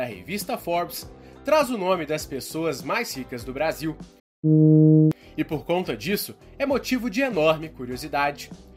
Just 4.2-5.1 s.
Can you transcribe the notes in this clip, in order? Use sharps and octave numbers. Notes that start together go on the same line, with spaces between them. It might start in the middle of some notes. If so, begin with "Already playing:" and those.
D#3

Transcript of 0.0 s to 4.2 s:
revista Forbes traz o nome das pessoas mais ricas do Brasil,